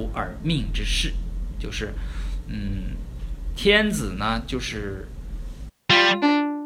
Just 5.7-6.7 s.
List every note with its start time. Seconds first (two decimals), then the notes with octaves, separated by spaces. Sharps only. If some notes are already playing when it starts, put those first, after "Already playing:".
5.90 G3 F4
6.22 D4